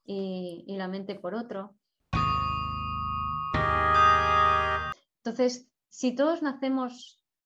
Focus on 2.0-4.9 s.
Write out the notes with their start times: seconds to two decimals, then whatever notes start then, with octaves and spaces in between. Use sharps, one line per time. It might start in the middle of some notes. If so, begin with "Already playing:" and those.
2.13 G#1 D#2 C3 C#6 D#6
3.54 D#2 G#2 B2 G4 G#4 A#4 D#5
3.95 D#6 G6